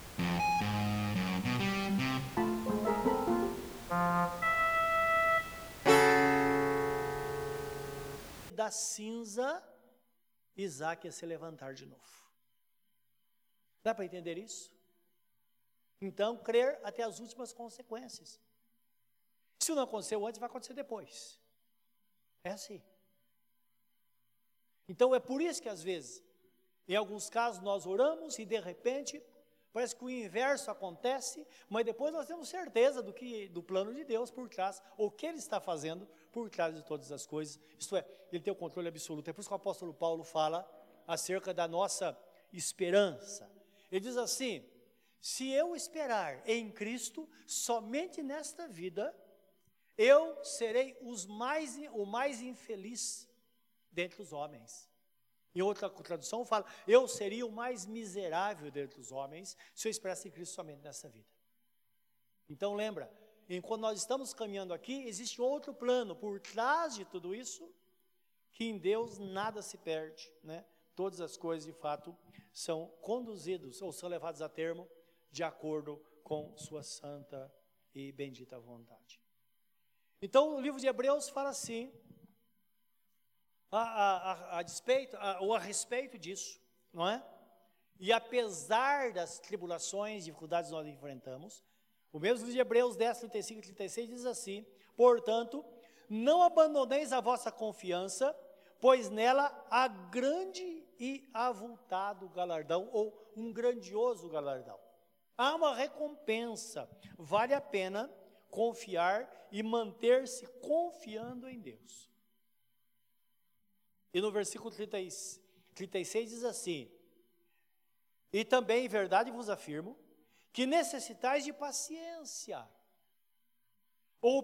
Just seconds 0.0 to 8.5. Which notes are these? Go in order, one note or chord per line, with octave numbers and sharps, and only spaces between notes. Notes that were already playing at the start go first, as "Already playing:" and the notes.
F2
G#5
G#2
F#2
B2
G3
C3
A3 F4 A5 B5
G#3 A3 C5
G#4 A#4 E5
B3 C4 A4 A#4 B5
A#3 F4
G4
F3
E5
C#3 F#4 A4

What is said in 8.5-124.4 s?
da cinza Isaac ia se levantar de novo. Dá para entender isso? Então, crer até as últimas consequências. Se não aconteceu antes, vai acontecer depois. É assim. Então, é por isso que às vezes, em alguns casos, nós oramos e de repente Parece que o inverso acontece, mas depois nós temos certeza do que do plano de Deus por trás, ou o que ele está fazendo por trás de todas as coisas. Isto é, ele tem o controle absoluto. É por isso que o apóstolo Paulo fala acerca da nossa esperança. Ele diz assim: se eu esperar em Cristo somente nesta vida, eu serei mais, o mais infeliz dentre os homens. Em outra tradução fala: Eu seria o mais miserável dentre os homens se eu esperasse em Cristo somente nessa vida. Então lembra, enquanto nós estamos caminhando aqui, existe outro plano por trás de tudo isso, que em Deus nada se perde, né? Todas as coisas de fato são conduzidos ou são levadas a termo de acordo com sua santa e bendita vontade. Então o livro de Hebreus fala assim, a, a, a despeito, a, ou a respeito disso, não é? E apesar das tribulações, dificuldades que nós enfrentamos, o mesmo livro de Hebreus 10, 35 e 36 diz assim: Portanto, não abandoneis a vossa confiança, pois nela há grande e avultado galardão, ou um grandioso galardão. Há uma recompensa, vale a pena confiar e manter-se confiando em Deus. E no versículo 30, 36 diz assim: E também em verdade vos afirmo que necessitais de paciência ou